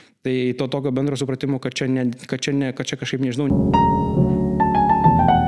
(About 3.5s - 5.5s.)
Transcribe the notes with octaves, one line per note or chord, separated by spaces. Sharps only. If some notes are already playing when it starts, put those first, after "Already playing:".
Already playing: E1 D2 C#3 F#3
A#5
D2 C#3 F#3
A5
G#5
A5
F1 E2 B2 A5
G5
F#5